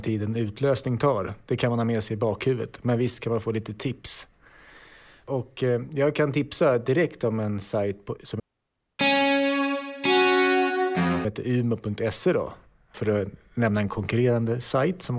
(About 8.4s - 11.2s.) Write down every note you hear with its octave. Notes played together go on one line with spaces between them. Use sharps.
C#4
C#4 F#4
F2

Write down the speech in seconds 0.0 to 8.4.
tid en utlösning tar. Det kan man ha med sig i bakhuvudet. Men visst kan man få lite tips. Och eh, jag kan tipsa direkt om en sajt som